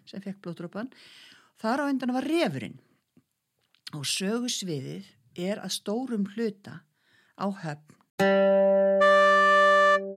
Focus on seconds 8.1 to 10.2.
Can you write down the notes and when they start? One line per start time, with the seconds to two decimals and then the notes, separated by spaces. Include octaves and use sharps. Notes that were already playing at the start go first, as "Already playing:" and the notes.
8.19 G3
9.01 D5